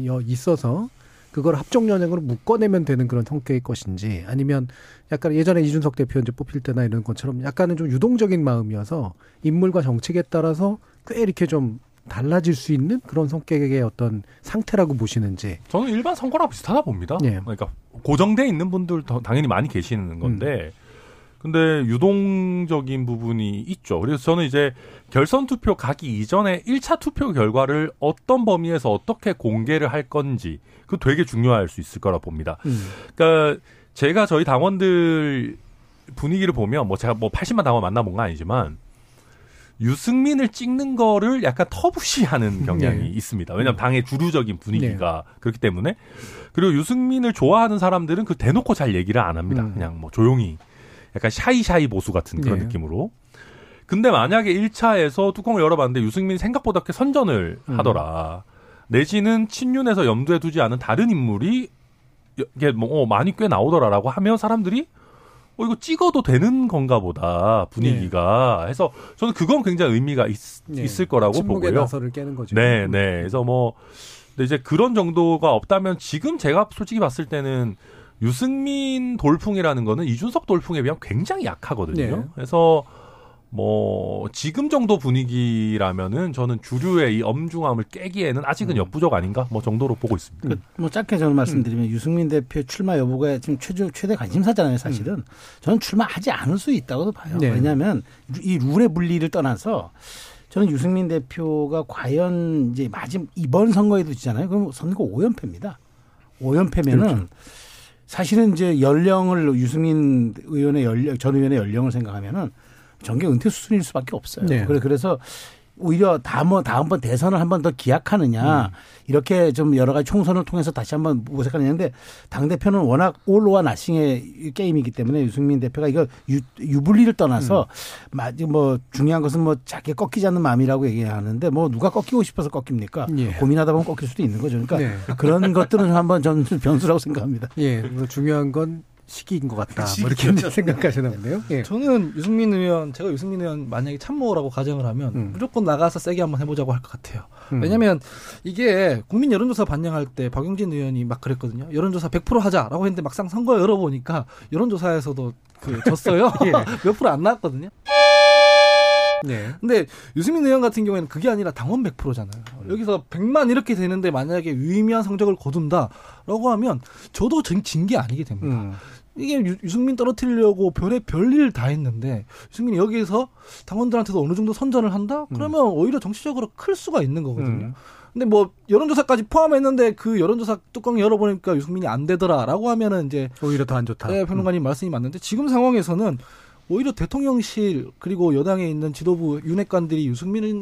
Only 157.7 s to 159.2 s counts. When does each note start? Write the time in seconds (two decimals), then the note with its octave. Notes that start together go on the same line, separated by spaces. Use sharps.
157.90 D5 G#5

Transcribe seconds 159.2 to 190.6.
네. 근데 유승민 의원 같은 경우에는 그게 아니라 당원 100%잖아요. 여기서 100만 이렇게 되는데 만약에 유의미한 성적을 거둔다라고 하면 저도 진 게 아니게 됩니다. 음. 이게 유, 유승민 떨어뜨리려고 별의 별일 다 했는데 유승민이 여기서 당원들한테도 어느 정도 선전을 한다? 그러면 오히려 정치적으로 클 수가 있는 거거든요. 음. 근데 뭐 여론조사까지 포함했는데 그 여론조사 뚜껑 열어보니까 유승민이 안 되더라라고 하면은 이제 오히려 더 안 좋다. 네, 평론가님 말씀이 맞는데 지금 상황에서는 오히려 대통령실 그리고 여당에 있는 지도부 윤핵관들이 유승민